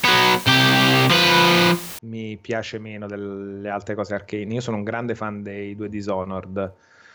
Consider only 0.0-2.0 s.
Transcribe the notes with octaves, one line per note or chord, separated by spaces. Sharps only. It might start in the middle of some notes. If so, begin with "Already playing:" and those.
F#3 B3
C2 G4
F3 B4